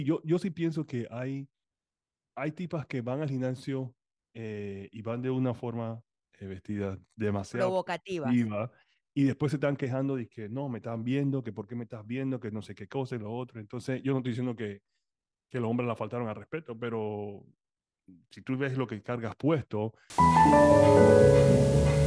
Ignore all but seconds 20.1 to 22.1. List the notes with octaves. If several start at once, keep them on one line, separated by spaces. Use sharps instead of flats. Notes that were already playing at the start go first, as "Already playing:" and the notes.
E2 B5
A5
D3 A3
D5
G#2 C#5
G#4
F#3 A3 B4
C#5
C#2
B2 G#3
D2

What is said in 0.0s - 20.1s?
yo, yo sí pienso que hay, hay tipas que van al gimnasio eh, y van de una forma vestida demasiado provocativa. Y después se están quejando de que no, me están viendo, que por qué me estás viendo, que no sé qué cosa y lo otro. Entonces, yo no estoy diciendo que, que los hombres la faltaron al respeto, pero si tú ves lo que cargas puesto, o